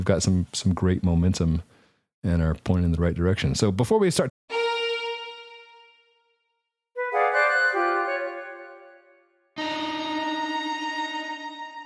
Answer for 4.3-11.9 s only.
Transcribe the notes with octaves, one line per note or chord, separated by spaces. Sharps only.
A#4
B4
G#4 D5 F5 F#5
C5 D5 F#6
F#6
F4 G4
C#5
D4 D#4 A#5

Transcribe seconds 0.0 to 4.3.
got some some great momentum and are pointing in the right direction. So before we start